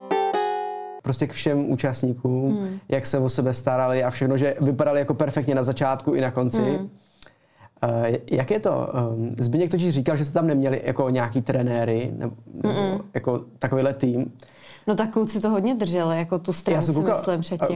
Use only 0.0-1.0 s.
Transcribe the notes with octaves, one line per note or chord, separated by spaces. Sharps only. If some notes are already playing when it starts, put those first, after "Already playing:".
Already playing: G3 C4
G4 A4
F#4 G#4